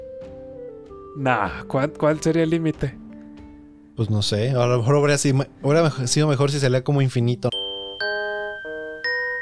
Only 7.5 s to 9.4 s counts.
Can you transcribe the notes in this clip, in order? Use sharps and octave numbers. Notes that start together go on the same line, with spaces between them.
G2 G7
G#3 G6
D#3
B4 A#6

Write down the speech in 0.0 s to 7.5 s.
Nah, ¿cuál, cuál sería el límite? Pues no sé, a lo mejor habría sido, hubiera sido mejor si salía como infinito,